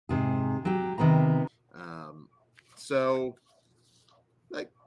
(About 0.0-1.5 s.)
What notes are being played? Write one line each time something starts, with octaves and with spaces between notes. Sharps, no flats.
G#2 C3 G#4
F#3 G4
C3 D#3 B3 C5 A#5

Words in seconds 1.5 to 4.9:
Um, so, like,